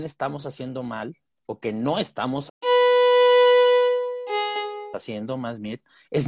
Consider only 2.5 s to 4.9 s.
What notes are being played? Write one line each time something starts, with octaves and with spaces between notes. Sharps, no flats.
B4
G#4